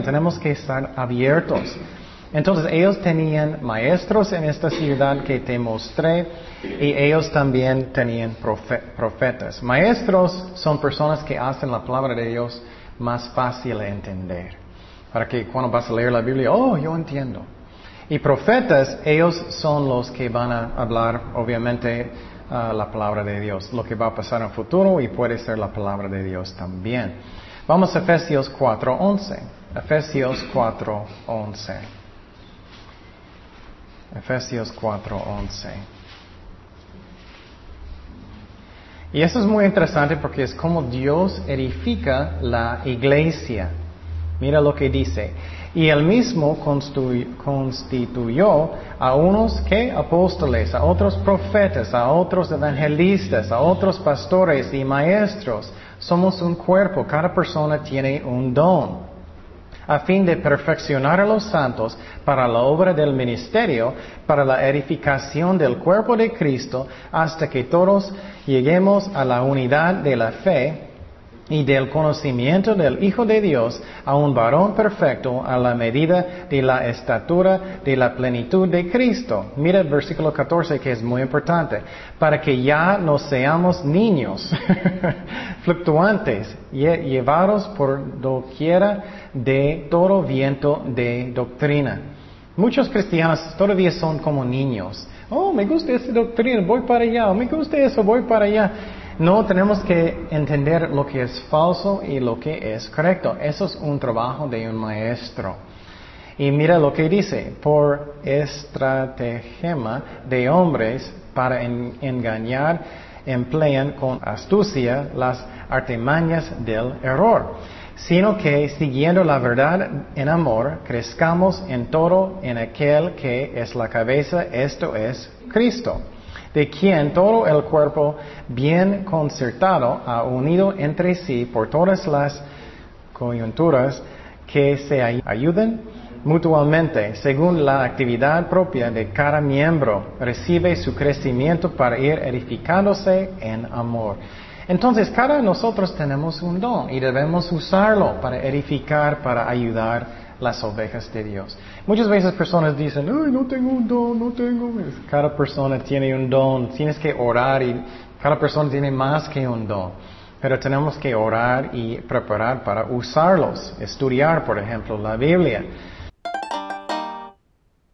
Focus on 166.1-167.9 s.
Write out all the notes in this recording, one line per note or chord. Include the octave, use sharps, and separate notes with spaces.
F5
G5
A5
G3 D4 A#5
G5
G3 A#3 D#4 D#5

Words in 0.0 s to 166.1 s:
Tenemos que estar abiertos. Entonces ellos tenían maestros en esta ciudad que te mostré y ellos también tenían profetas. Maestros son personas que hacen la palabra de Dios más fácil de entender. Para que cuando vas a leer la Biblia, oh, yo entiendo. Y profetas, ellos son los que van a hablar, obviamente, la palabra de Dios, lo que va a pasar en el futuro y puede ser la palabra de Dios también. Vamos a Efesios 4.11. Efesios 4.11. Efesios 4.11. Y eso es muy interesante porque es como Dios edifica la iglesia. Mira lo que dice. Y él mismo constituyó a unos que apóstoles, a otros profetas, a otros evangelistas, a otros pastores y maestros. Somos un cuerpo, cada persona tiene un don. A fin de perfeccionar a los santos para la obra del ministerio, para la edificación del cuerpo de Cristo, hasta que todos lleguemos a la unidad de la fe y del conocimiento del Hijo de Dios a un varón perfecto a la medida de la estatura de la plenitud de Cristo. Mira el versículo 14 que es muy importante. Para que ya no seamos niños fluctuantes, llevados por doquiera de todo viento de doctrina. Muchos cristianos todavía son como niños. Oh, me gusta esa doctrina, voy para allá. me gusta eso, voy para allá. No tenemos que entender lo que es falso y lo que es correcto. Eso es un trabajo de un maestro. Y mira lo que dice, por estratagema de hombres para engañar, emplean con astucia las artimañas del error, sino que siguiendo la verdad en amor, crezcamos en todo en aquel que es la cabeza, esto es Cristo de quien todo el cuerpo bien concertado ha unido entre sí por todas las coyunturas que se ayuden mutuamente según la actividad propia de cada miembro, recibe su crecimiento para ir edificándose en amor. Entonces, cada nosotros tenemos un don y debemos usarlo para edificar, para ayudar las ovejas de Dios. Muchas veces personas dicen, ay, no tengo un don, no tengo. Cada persona tiene un don, tienes que orar y cada persona tiene más que un don. Pero tenemos que orar y preparar para usarlos, estudiar, por ejemplo, la Biblia.